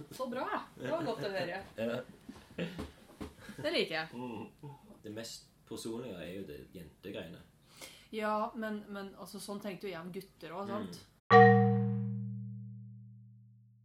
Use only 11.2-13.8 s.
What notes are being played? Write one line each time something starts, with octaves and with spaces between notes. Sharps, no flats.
A#2 G3 A#4 F#5 A#6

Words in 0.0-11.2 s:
Så bra! Det var godt å høre. ja. Det liker jeg. Mm. Det mest personlige er jo det jentegreiene. Ja, men, men altså, sånn tenkte jo jeg om gutter òg, sant.